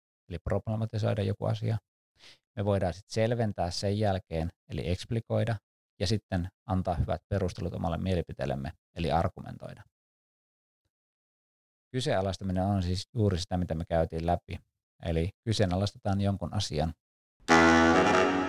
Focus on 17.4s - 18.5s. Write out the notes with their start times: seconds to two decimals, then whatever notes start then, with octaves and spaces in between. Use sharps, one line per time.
17.50 E2
17.94 F#2
18.04 G#2
18.13 F#2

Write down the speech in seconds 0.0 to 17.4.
eli problematisoida joku asia. Me voidaan sitten selventää sen jälkeen, eli eksplikoida, ja sitten antaa hyvät perustelut omalle mielipiteellemme, eli argumentoida. Kyseenalaistaminen on siis juuri sitä, mitä me käytiin läpi. Eli kyseenalaistetaan jonkun asian